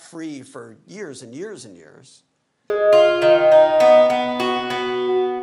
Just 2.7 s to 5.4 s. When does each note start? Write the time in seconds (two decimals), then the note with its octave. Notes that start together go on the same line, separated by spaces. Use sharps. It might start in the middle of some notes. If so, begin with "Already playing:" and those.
Already playing: G#3
2.93 F4
3.22 D#3
3.52 D#4
3.80 B3
4.10 B3
4.40 F#4
4.70 B3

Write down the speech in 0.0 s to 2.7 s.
free for years and years and years,